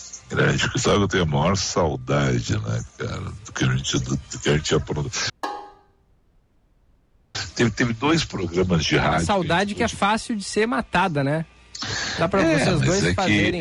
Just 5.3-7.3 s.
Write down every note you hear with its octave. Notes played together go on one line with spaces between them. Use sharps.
G4 G#4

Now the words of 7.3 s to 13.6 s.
Teve, teve dois programas de rádio. Saudade que, é fácil de ser matada, né? Dá pra é, vocês dois é fazerem.